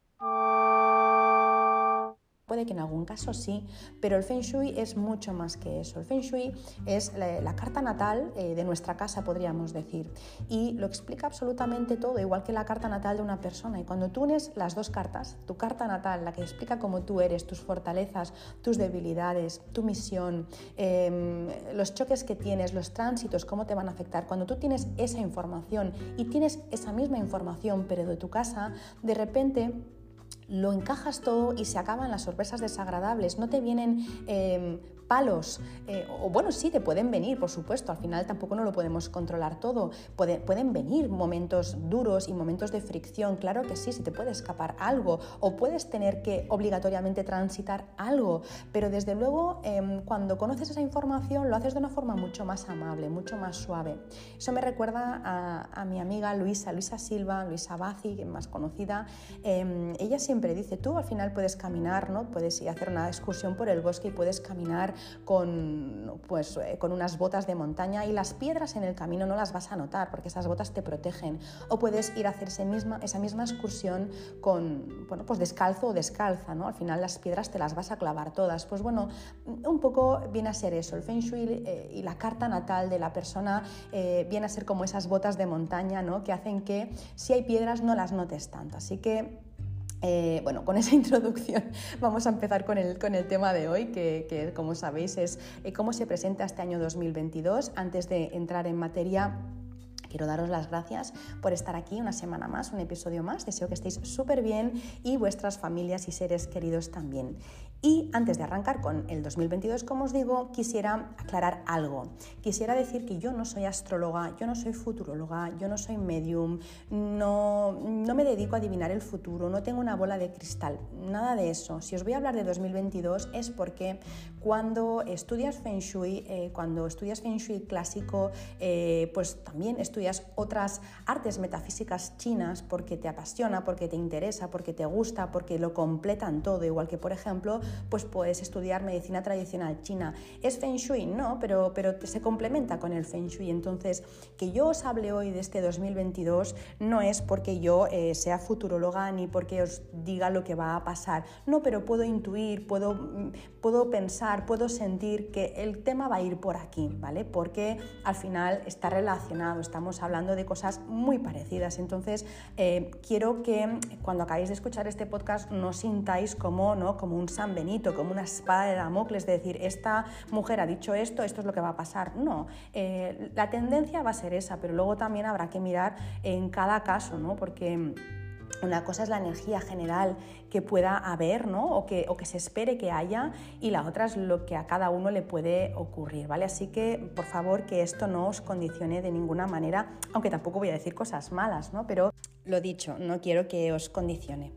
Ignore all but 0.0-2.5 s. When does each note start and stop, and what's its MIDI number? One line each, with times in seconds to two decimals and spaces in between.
0.22 2.08 57
0.22 2.08 79
0.22 2.08 86